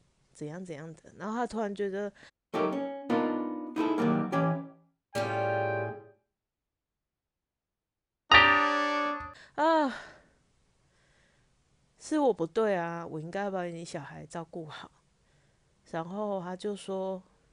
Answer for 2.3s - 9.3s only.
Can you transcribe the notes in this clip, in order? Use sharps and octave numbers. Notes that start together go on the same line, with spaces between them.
F#3 A3 D#4 G4 A#4
C#4
B3 D4 D#4 F4 A#4
D#4 E4 G#4 A4
D#3 E3 F#3 G3 A#3
E3 C#4 G4
A2 G3 C#4 F4 G#4 G5
D4 G4 C#5 A#5 C#6 D#6 A6